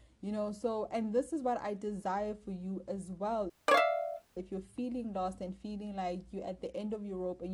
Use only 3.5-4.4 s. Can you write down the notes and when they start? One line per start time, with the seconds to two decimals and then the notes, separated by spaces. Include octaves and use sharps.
3.68 D5
3.71 C#5
3.74 F5
3.77 E5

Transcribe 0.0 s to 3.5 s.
you know so and this is what i desire for you as well.